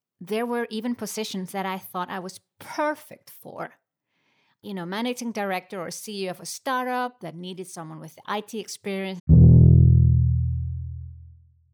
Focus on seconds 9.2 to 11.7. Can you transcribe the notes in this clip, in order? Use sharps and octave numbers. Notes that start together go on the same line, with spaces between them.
E2 B2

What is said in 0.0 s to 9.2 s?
there were even positions that I thought I was perfect for. You know, managing director or CEO of a startup that needed someone with IT experience